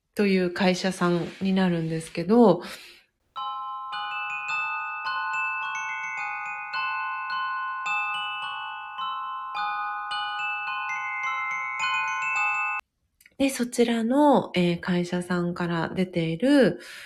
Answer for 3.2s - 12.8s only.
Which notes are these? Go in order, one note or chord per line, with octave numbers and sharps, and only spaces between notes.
G#5 C6 E6
G#5 D#6 F#6 F#7
E7
D#7
A5 D#6 F#6 E7
A5 C6 F#6
E7
A5 C#6 F#6
C#7
C7
C#7
G#5 D#6 F#6 D#7
D#7
A5 C6 F#6 E7
C6 F#6
G#5 D#6 F#6 E7
F#7
A5 C#6 F#6 F#7
C6 E6
G#5 D#6 F#6
G#5 D#6 F#6 F#7
E7
A5 C6 F#6 D#7
C7
C#7
C6 E6 C7
C#7
A5 C6 F#6 D#7
D#7
C#7
E7
G#5 D#6 F#6 E7
E7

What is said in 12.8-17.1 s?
で、そちらの、えー、会社さんから出ている、